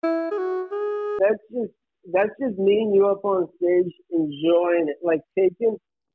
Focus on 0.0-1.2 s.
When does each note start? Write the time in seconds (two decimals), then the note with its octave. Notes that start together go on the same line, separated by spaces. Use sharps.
0.04 E4
0.31 G#4
0.38 F#4
0.72 G#4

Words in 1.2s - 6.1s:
that's just that's just me and you up on stage enjoying it, like taking